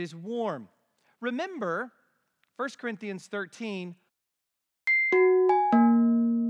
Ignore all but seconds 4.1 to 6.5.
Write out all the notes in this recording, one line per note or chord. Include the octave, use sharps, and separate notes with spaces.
C7
F#4
G#5
A#3